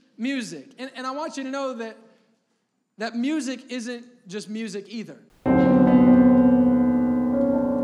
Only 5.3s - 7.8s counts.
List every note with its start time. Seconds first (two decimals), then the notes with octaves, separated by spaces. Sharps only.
5.46 D#2 D3 F#3 C4
5.66 B3
5.87 B3
6.08 C4
7.32 C#4
7.53 D4